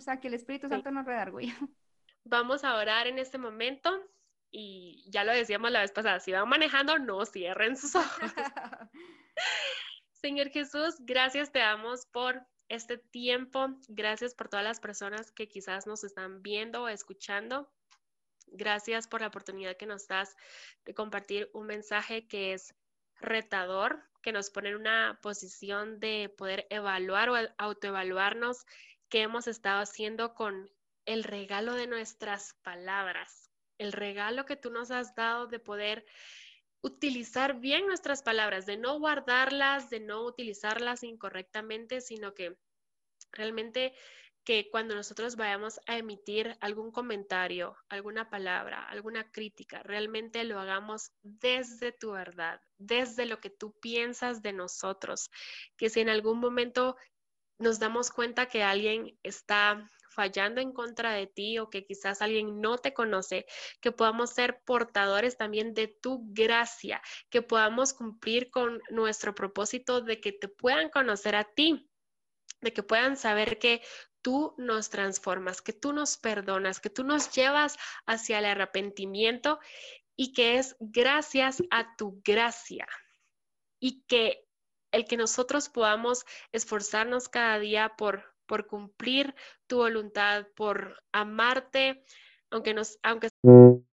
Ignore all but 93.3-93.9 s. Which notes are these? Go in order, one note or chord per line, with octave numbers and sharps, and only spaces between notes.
B2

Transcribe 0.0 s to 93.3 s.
sea, que el Espíritu Santo nos redarguya. Vamos a orar en este momento y ya lo decíamos la vez pasada, si van manejando, no cierren sus ojos. Señor Jesús, gracias te damos por este tiempo, gracias por todas las personas que quizás nos están viendo o escuchando. Gracias por la oportunidad que nos das de compartir un mensaje que es retador, que nos pone en una posición de poder evaluar o autoevaluarnos qué hemos estado haciendo con el regalo de nuestras palabras el regalo que tú nos has dado de poder utilizar bien nuestras palabras, de no guardarlas, de no utilizarlas incorrectamente, sino que realmente que cuando nosotros vayamos a emitir algún comentario, alguna palabra, alguna crítica, realmente lo hagamos desde tu verdad, desde lo que tú piensas de nosotros, que si en algún momento nos damos cuenta que alguien está fallando en contra de ti o que quizás alguien no te conoce, que podamos ser portadores también de tu gracia, que podamos cumplir con nuestro propósito de que te puedan conocer a ti, de que puedan saber que tú nos transformas, que tú nos perdonas, que tú nos llevas hacia el arrepentimiento y que es gracias a tu gracia y que el que nosotros podamos esforzarnos cada día por, por cumplir tu voluntad, por amarte, aunque, aunque